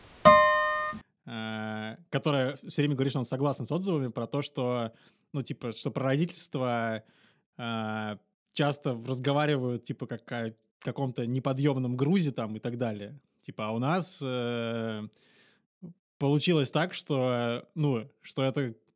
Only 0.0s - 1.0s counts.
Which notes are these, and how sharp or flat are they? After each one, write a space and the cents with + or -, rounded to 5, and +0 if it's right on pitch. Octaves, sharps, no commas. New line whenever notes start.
D#5 -35 C6 +0